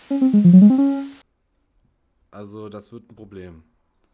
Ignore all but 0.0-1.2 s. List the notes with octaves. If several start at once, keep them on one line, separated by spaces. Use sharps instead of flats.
C#4
C4
G#3
F3
F#3
G#3
C4
C#4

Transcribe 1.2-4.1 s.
Also, das wird ein Problem.